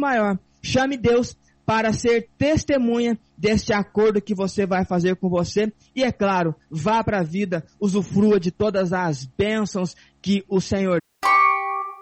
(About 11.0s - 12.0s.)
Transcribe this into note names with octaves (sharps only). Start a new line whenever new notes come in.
G4 C#6